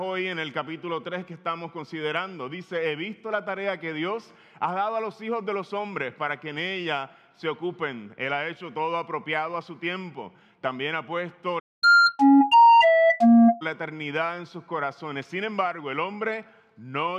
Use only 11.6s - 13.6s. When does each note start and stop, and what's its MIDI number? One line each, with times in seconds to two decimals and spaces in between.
11.83 12.06 89
12.20 12.40 61
12.52 12.80 82
12.82 13.10 76
13.21 13.47 58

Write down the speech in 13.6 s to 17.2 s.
la eternidad en sus corazones. Sin embargo, el hombre no